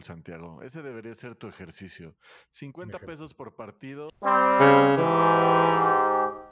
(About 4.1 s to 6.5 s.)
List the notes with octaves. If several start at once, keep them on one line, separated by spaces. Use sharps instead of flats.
G3 C4
C#3
G#2 E3 G4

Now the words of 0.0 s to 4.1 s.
Santiago. Ese debería ser tu ejercicio. 50 pesos por partido.